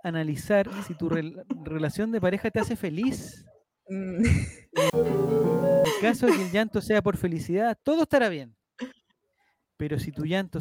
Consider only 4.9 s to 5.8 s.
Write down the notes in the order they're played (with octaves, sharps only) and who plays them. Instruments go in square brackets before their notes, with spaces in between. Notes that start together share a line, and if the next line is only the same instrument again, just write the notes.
[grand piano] E2 [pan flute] A#4
[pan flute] A4
[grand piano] C#3 [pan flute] G4
[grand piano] A#3 [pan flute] A4
[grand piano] F3 [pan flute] A#4
[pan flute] C#5